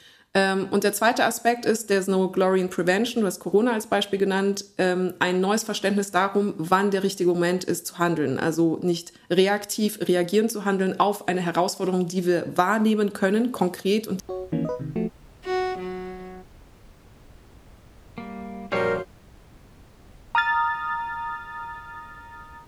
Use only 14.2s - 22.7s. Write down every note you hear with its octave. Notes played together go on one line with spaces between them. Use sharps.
F#4 C#5
D#3 E3 A#3 C#4
B4 D#5
C3 D#3
F3 A3 F#4
F#4
F#3
G3 A#3
A#1 F#2 F#3 G3 A#4 C5 C#5 F5
A#5 D#6 F6 A6